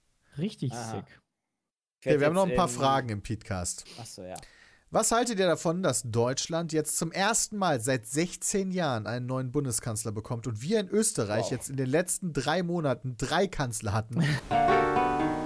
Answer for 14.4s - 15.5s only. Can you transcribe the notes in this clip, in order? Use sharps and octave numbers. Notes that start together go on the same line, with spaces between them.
D3 A#3 F#5
F#4 G4 A4 A#4
B3
D#3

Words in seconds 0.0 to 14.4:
richtig Aha. sick. Okay, wir haben noch ein paar Fragen im Podcast. Achso, ja. Was haltet ihr davon, dass Deutschland jetzt zum ersten Mal seit 16 Jahren einen neuen Bundeskanzler bekommt und wir in Österreich Wow. jetzt in den letzten drei Monaten drei Kanzler hatten,